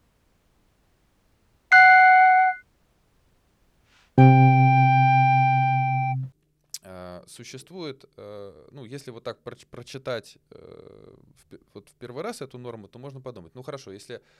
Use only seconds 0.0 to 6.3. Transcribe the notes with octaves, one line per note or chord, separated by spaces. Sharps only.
F#5 F#6 C7
C3 G5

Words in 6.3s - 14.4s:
Э, существует, э, ну, если вот так про прочитать э, вот в первый раз эту норму, то можно подумать, ну хорошо, если